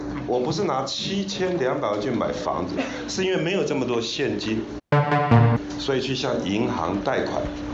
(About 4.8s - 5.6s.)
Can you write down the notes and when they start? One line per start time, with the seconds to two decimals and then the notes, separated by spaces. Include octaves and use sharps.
4.92 D3
5.11 D3
5.31 A#2